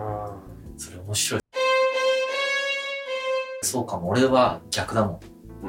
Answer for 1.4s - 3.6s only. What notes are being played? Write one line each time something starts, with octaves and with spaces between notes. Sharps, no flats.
C5
C5
C#5
C5